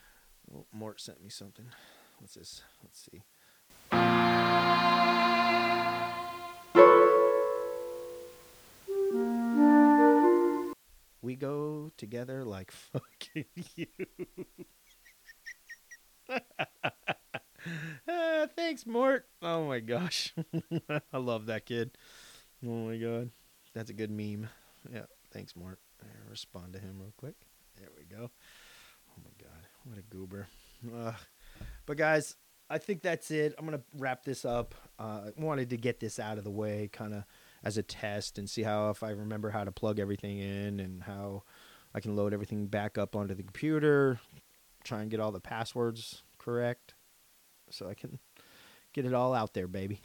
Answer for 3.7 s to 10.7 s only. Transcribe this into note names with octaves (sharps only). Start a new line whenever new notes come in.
F2 A#2 F3 F4
F4 A4 B4 C#5
G4
A#3
D4
A#4
F4